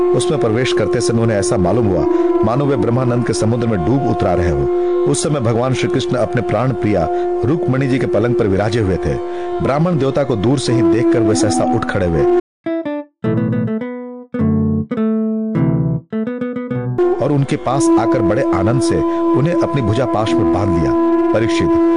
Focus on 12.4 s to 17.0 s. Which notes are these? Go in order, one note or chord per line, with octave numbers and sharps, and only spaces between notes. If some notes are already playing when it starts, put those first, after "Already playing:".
E4
D4
B1 A2 E3 A3
B3
B3
A3
B3
B3
F#2 D3 A3
B3
A3
D2 C3 E3
A3
B3
B3
B3
C2 B2 B3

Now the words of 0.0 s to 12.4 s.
उसमें प्रवेश करते समय उन्हें ऐसा मालूम हुआ, मानो वे ब्रह्मानंद के समुद्र में डूब उतरा रहे हो। उस समय भगवान श्री कृष्ण अपने प्राण प्रिया रुक्मणि जी के पलंग पर विराजे हुए थे। ब्राह्मण देवता को दूर से ही देखकर वे सहसा उठ खड़े हुए